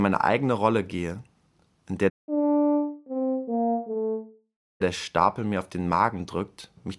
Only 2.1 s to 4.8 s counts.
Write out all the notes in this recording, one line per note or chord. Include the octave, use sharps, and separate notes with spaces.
D4
C4
A#3
A3